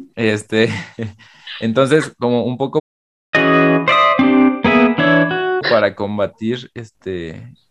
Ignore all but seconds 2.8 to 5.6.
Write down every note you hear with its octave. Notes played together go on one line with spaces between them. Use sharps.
E3 C#4 F#4 G#4 D#5
C5 D5 E5 D#6
C4 D4 G4
A#3 B3 G#4 E5
E3 D4 E4 C#5
F#4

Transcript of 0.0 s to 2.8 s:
este, entonces, como un poco